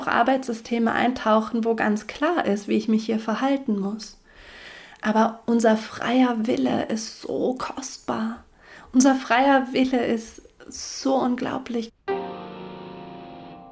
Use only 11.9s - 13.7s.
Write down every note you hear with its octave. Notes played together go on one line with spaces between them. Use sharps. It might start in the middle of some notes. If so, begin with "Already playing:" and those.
F2 D#3 F#3 A#3 C4 D4 G4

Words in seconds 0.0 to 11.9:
auch Arbeitssysteme eintauchen, wo ganz klar ist, wie ich mich hier verhalten muss. Aber unser freier Wille ist so kostbar. Unser freier Wille ist so unglaublich